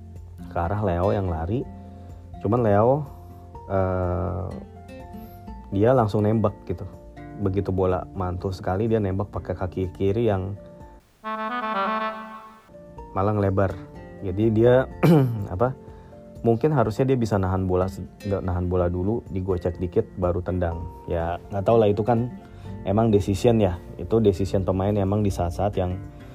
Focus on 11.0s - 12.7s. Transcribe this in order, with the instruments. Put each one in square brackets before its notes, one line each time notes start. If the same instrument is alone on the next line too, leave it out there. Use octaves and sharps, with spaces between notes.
[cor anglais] A3
A3
B3
A3
G3
A3
A3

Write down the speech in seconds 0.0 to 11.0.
ke arah Leo yang lari. Cuman Leo uh, dia langsung nembak gitu. Begitu bola mantul sekali dia nembak pakai kaki kiri yang